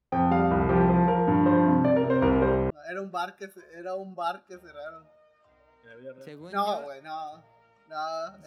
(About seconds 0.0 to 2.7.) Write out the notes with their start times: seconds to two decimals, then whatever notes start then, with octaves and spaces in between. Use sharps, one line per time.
0.12 F2 G5
0.31 G3 F5
0.51 C2
0.69 F3 G4
0.89 F3
1.07 F3 A#4
1.27 G2
1.46 F3 C5
1.65 C3
1.84 C3 D5
1.96 A#4
2.04 C3
2.10 C5
2.22 C2 A#4
2.41 G3 C5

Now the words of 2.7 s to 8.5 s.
no. Era un bar que se- era un bar que cerraron. Según No, yo, güey, no. No,